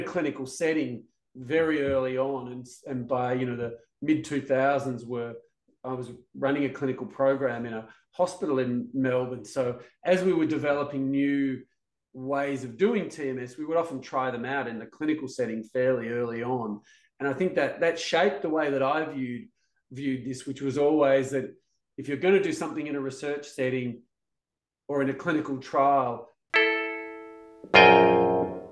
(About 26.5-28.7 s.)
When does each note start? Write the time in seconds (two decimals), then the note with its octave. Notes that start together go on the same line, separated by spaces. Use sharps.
26.54 E4 A4
27.74 A#1 F#2 F4 D#5 G5 G#5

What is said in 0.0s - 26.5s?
clinical setting very early on and and by you know the mid 2000s were I was running a clinical program in a hospital in Melbourne. So as we were developing new ways of doing TMS, we would often try them out in the clinical setting fairly early on. And I think that that shaped the way that I viewed viewed this, which was always that if you're going to do something in a research setting or in a clinical trial,